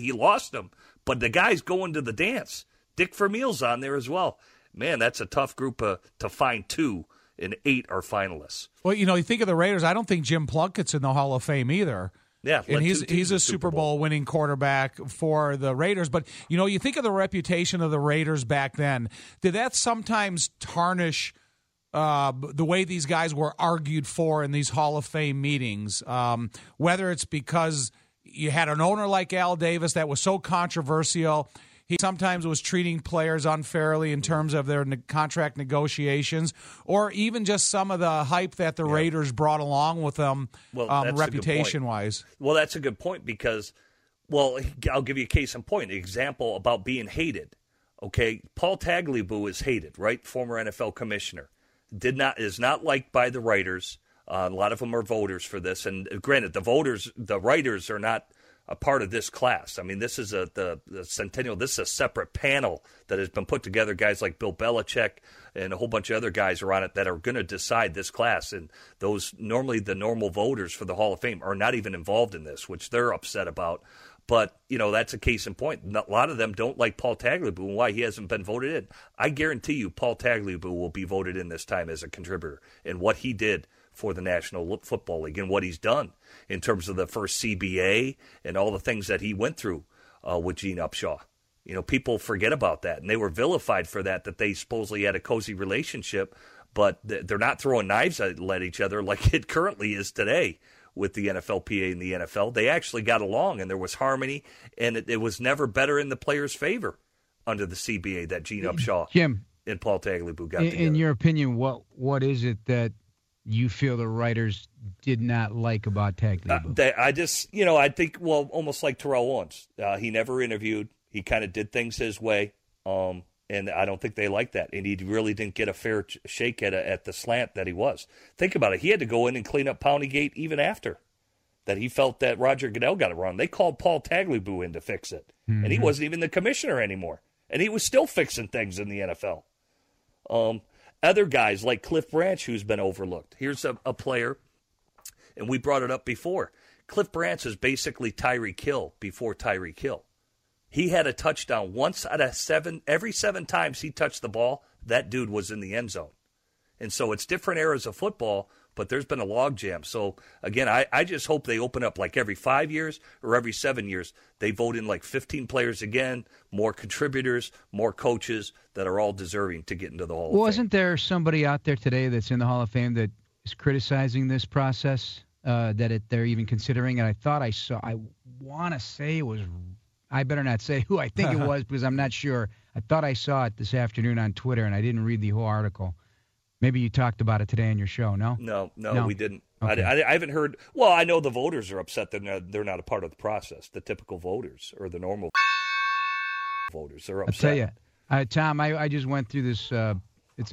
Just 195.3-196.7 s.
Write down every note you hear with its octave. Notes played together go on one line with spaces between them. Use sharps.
C#6 F#6 G6 A6 C#7 E7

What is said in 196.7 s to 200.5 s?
voters are upset. I'll tell you, uh, Tom. I, I just went through this. Uh, it's